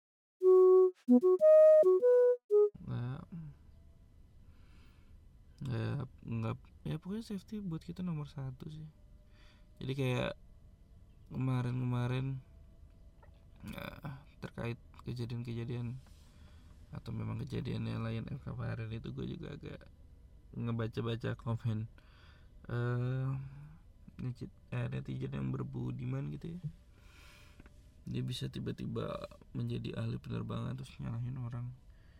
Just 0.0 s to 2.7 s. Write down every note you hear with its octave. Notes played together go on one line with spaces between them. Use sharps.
F#4
B3
F#4
D#5
F#4
B4
G#4